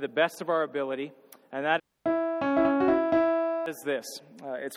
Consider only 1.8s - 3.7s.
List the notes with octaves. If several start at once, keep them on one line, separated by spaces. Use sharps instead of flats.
E4
C#4
E4
C#4
F#4
E4
E4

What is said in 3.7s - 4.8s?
is this. Uh, it's